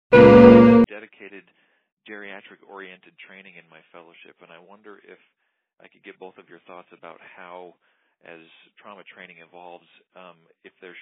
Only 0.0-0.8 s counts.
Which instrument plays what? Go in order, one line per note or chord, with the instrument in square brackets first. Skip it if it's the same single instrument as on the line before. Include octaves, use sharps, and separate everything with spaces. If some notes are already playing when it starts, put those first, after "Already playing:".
[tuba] C#2 [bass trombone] A#2 [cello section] A#3 [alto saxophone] B4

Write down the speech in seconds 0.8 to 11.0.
dedicated geriatric-oriented training in my fellowship, and I wonder if I could get both of your thoughts about how as trauma training evolves, um, if there